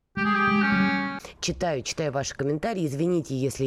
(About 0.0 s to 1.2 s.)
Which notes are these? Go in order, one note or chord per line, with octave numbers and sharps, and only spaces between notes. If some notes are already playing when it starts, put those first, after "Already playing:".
G#3 G4
G#4
G4
G#3
C#4
G#3
G3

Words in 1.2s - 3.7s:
Читаю, читаю ваши комментарии. Извините, если